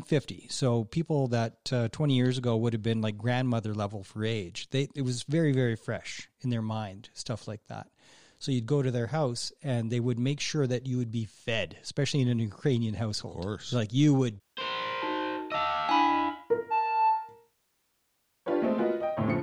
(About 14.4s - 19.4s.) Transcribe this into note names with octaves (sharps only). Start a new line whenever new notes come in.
A#4 C5
D#4 F#4 A5
D#5 F5 A5 D6 E6
D4 E4 G#5 B5
A#4
A5
D4 F4 G4 B4 C#5
G#3 A3 C4
B3 F4 F#4 A#4 D#5
D#5 G5
F1 A2 C#5
C#3 F3 C#7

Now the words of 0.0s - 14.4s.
50, so people that uh, 20 years ago would have been like grandmother level for age. They it was very very fresh in their mind, stuff like that. So you'd go to their house and they would make sure that you would be fed, especially in an Ukrainian household. Of course. Like you would